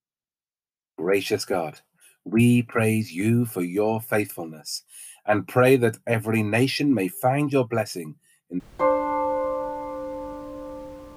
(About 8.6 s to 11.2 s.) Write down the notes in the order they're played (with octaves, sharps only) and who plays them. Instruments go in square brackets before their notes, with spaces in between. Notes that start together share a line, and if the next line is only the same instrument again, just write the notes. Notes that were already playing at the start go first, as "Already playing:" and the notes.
[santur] D4 C5 C6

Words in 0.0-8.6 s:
Gracious God, we praise you for your faithfulness and pray that every nation may find your blessing in